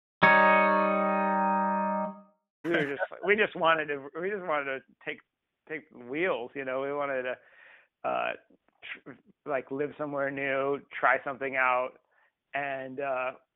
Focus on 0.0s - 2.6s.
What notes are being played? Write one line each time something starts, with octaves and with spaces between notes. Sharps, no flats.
G3 D#4 C#5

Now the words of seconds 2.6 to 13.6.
we were just. We just wanted to. We just wanted to take take wheels. You know. We wanted to. Uh, tr- like live somewhere new, try something out, and uh,